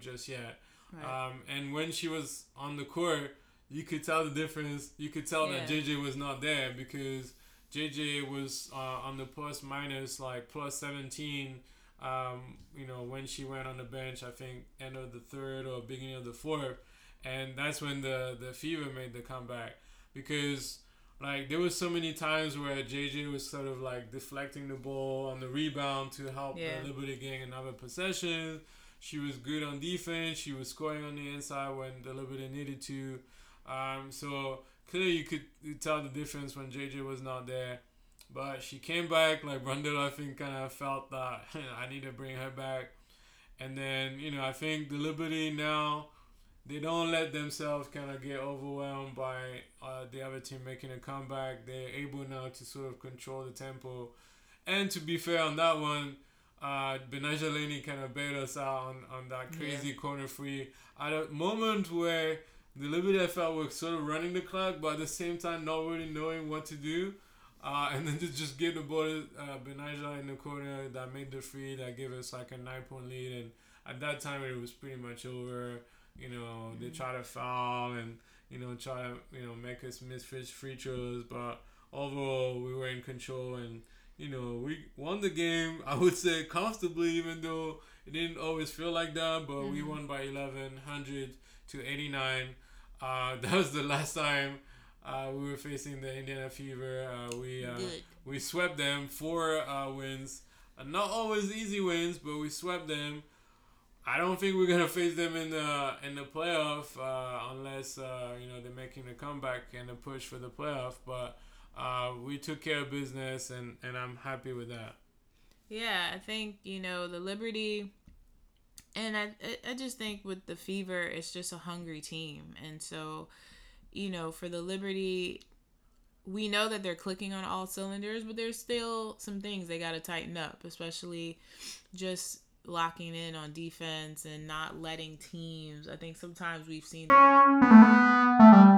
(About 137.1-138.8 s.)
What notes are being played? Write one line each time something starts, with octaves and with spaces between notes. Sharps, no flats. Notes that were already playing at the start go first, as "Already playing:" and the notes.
Already playing: C#4
B3
A3
B3
A3
G3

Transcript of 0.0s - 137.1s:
just yet. Right. Um, and when she was on the court, you could tell the difference. You could tell yeah. that JJ was not there because JJ was uh, on the plus minus like plus 17 um, you know when she went on the bench I think end of the third or beginning of the fourth and that's when the the fever made the comeback because like there was so many times where JJ was sort of like deflecting the ball on the rebound to help yeah. the Liberty getting another possession. She was good on defense. She was scoring on the inside when the Liberty needed to. Um, so clearly you could tell the difference when JJ was not there. But she came back, like Brondello, I think, kind of felt that I need to bring her back. And then, you know, I think the Liberty now, they don't let themselves kind of get overwhelmed by uh, the other team making a comeback. They're able now to sort of control the tempo. And to be fair on that one, uh, Betnijah Laney kind of bailed us out on, on that crazy yeah. corner free at a moment where the Liberty I felt were sort of running the clock, but at the same time not really knowing what to do. Uh, and then to just give the ball uh, Betnijah in the corner that made the free that gave us like a nine point lead. And at that time it was pretty much over. You know, mm-hmm. they try to foul and you know try to you know make us miss free throws, but overall we were in control and you know we won the game. I would say comfortably, even though it didn't always feel like that. But mm-hmm. we won by 11, 100 to 89. Uh, that was the last time uh, we were facing the Indiana Fever. Uh, we uh, we swept them four uh, wins, uh, not always easy wins, but we swept them. I don't think we're gonna face them in the in the playoff unless you know they're making a comeback and a push for the playoff. But Uh, we took care of business, and and I'm happy with that. Yeah, I think you know the Liberty and I I just think with the Fever, it's just a hungry team, and so, you know, for the Liberty, we know that they're clicking on all cylinders, but there's still some things they got to tighten up, especially just locking in on defense and not letting teams. I think sometimes we've seen